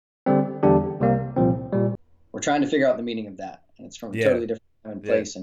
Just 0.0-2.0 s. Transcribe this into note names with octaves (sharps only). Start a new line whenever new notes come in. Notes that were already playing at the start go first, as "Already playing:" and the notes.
D3 G3 C4
E2 D3 G3 D4 G4
C2 C3 G3 A#3
C2 A#2 F3 C4
A#2 G3